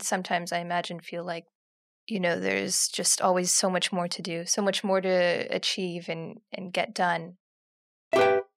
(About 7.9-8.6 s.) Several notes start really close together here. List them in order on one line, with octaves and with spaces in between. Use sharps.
E5 G4 B4 G5